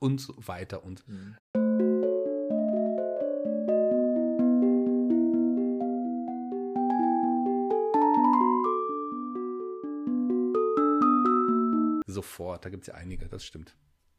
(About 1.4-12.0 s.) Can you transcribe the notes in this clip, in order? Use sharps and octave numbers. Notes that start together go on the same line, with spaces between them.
A3 C5
F#4
A4 C#5
D4
A3 D#5
E5
D#5
F#4 E5
D#5
A4 C5
D5
D4 C#5
A3 D5
F#4 D#5
B3
E4
B3
G4
B3
E4
B3
G4
B3 F5
E4
B3 F#5
G4
B3 G5
G#5
E4 G5
B3
G4
A4 G#5
D4 A5
A#5
B3 A#5
B5
C6
F#4
A4 D6
D4
B3
F#4
A4
D4
B3
F#4
A4 D#6
D4 E6
B3 D#6
F#4 E6
A#3
D#4